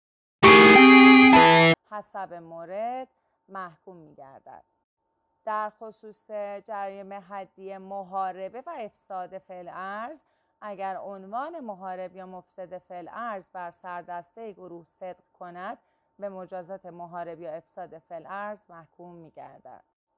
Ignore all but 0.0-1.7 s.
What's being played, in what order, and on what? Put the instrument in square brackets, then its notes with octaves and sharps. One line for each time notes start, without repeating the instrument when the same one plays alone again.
[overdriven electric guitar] A2 D#3 [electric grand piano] G4 C#6 D7 [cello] G#4
[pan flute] C4 [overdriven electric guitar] G5
[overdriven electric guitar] E4 B4 [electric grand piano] A5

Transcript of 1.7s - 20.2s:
حسب مورد محکوم می گردد. در خصوص جرایم حدی محاربه و افساد فعل ارز اگر عنوان محارب یا مفسد فعل ارز بر سردسته گروه صدق کند به مجازات محارب یا افساد فعل ارز محکوم می گردد.